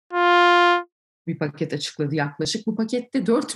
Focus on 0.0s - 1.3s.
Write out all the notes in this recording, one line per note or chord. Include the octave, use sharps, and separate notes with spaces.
F4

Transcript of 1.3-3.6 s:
bir paket açıkladı yaklaşık. Bu pakette 4